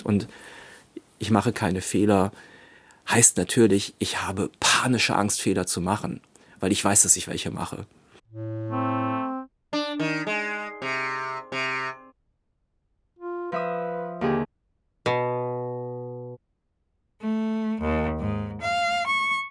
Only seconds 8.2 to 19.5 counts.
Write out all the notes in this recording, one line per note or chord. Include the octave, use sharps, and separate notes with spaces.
A2
A3 C4
D4
D#3
G#3
C3
C3
F4
F3 B4 E5 D#6
D#2 D3 G4 G#4
B2
A3
D#2
G#2
F5
C#6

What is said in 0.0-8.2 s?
Und ich mache keine Fehler, heißt natürlich, ich habe panische Angst, Fehler zu machen, weil ich weiß, dass ich welche mache